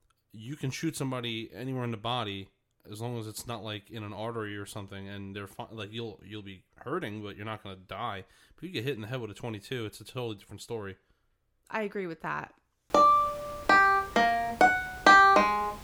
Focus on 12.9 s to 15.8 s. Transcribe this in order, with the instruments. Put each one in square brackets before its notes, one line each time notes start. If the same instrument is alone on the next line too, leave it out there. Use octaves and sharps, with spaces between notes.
[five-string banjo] D5
G4
A#3
F#5
G4
G#3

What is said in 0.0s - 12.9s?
you can shoot somebody anywhere in the body as long as it's not like in an artery or something and they're fine like you'll you'll be hurting but you're not going to die but you get hit in the head with a 22 it's a totally different story I agree with that.